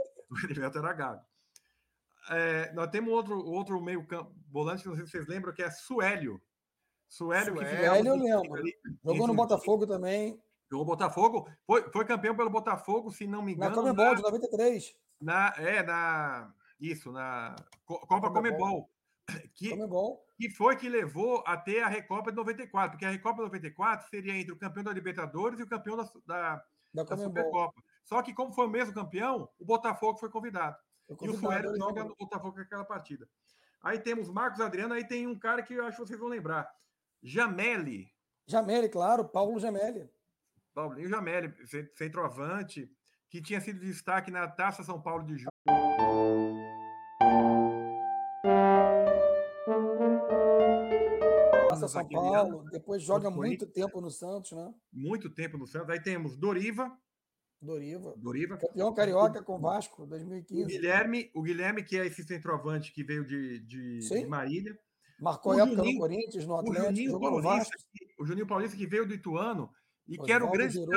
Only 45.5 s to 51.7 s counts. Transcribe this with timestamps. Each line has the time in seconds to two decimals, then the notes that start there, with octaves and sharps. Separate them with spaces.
45.67 D3 G5
45.98 A2 A5
47.21 A#2 G5
47.31 A5
47.39 G5
48.44 G3 F5
48.75 D#5
49.07 D5
49.67 A3
49.98 A#3
50.29 A3 D#5
50.60 F5
50.91 A4
51.07 A4
51.21 D#5
51.37 D5
51.53 C5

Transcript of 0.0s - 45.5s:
O Erivelton era gago. É, nós temos outro, outro meio campo, volante, não sei se vocês lembram, que é Suélio. Suélio, Suélio que Suélio eu lembro. Jogou no Botafogo também. Jogou Botafogo. Foi, foi campeão pelo Botafogo, se não me engano. Na Comebol, de 93. Na, é, na. Isso, na Copa Comebol. Comebol. Que foi que levou até a Recopa de 94, porque a Recopa de 94 seria entre o campeão da Libertadores e o campeão da, da, da, da Supercopa. Só que, como foi o mesmo campeão, o Botafogo foi convidado. Convidado e o Suélio joga no Botafogo naquela partida. Aí temos Marcos Adriano, aí tem um cara que eu acho que vocês vão lembrar. Jameli. Jameli, claro, Paulo Jameli. Paulinho Jameli, centroavante, que tinha sido destaque na Taça São Paulo de Junho.